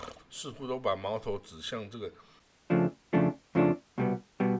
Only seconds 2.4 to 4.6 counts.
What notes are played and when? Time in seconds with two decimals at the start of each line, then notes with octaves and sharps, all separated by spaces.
2.70 F2 C#3 F3 A3 D4
3.13 F2 C#3 F3 A3 D4
3.55 F2 C#3 F3 A3 D4
3.98 C2 B2 G3 B3
4.40 B2 G3 B3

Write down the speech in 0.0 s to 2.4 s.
似乎都把矛头指向这个